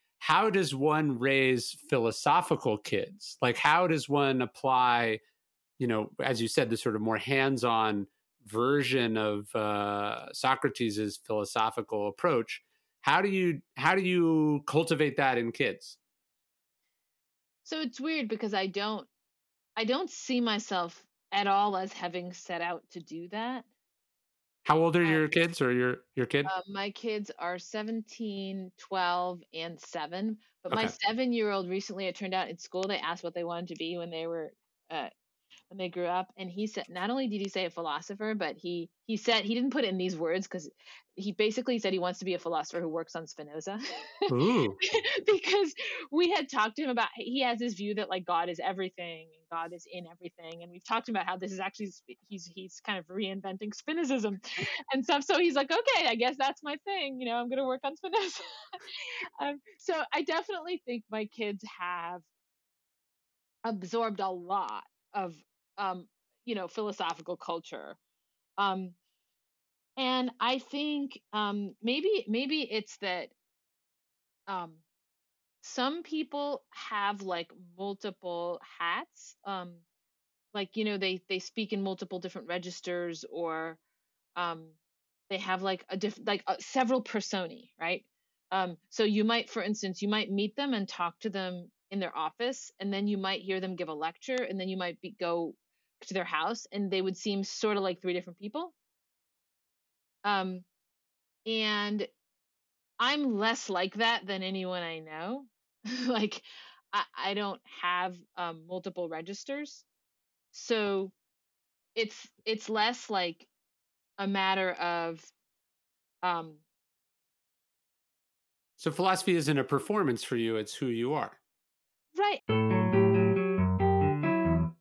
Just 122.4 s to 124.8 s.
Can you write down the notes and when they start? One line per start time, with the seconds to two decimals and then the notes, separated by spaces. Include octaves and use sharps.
122.49 A2 A4
122.71 F#3
122.93 A2 G4
123.14 F#3
123.36 F#3
123.58 F#2
123.79 F#2 G4
124.01 D3
124.23 F#3 E4
124.45 E2